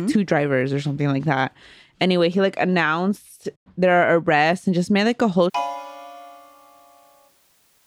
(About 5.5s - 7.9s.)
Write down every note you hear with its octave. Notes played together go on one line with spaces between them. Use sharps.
C#4 D4 F5 G#5 B5